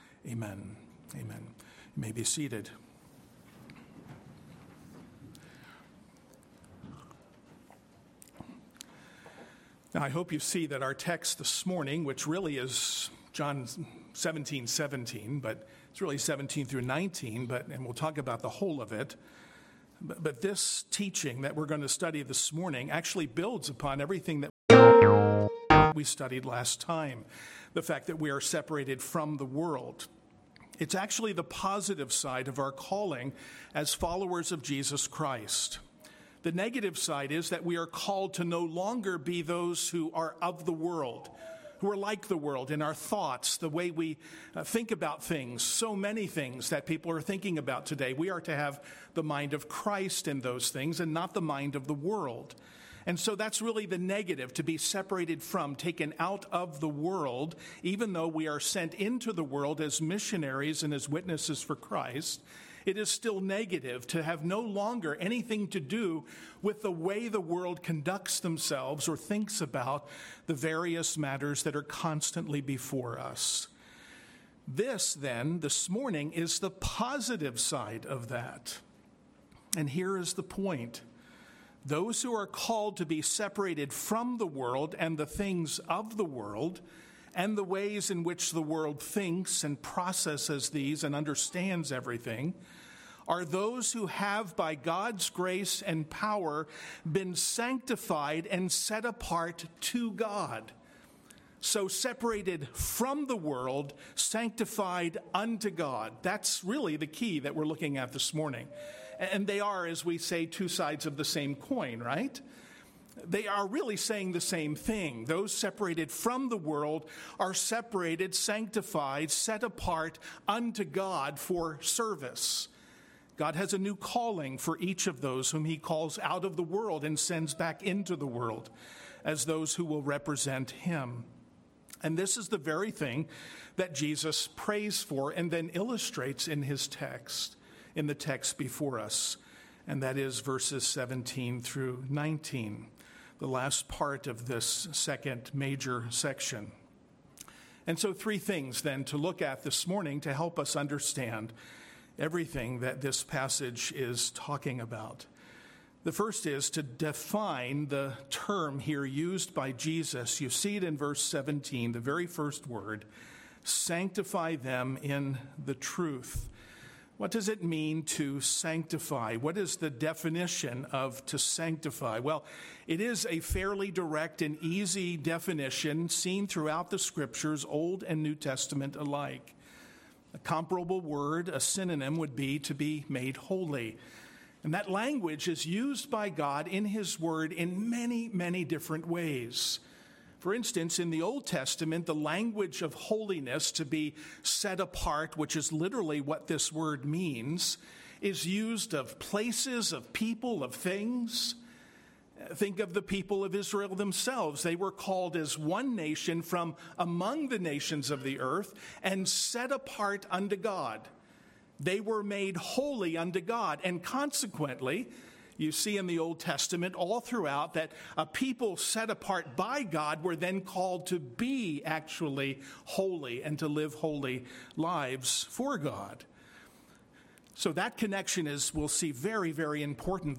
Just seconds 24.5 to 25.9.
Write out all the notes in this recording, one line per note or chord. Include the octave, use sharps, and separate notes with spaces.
A#2 A#3 C4 A#4
G#2
G1 D#3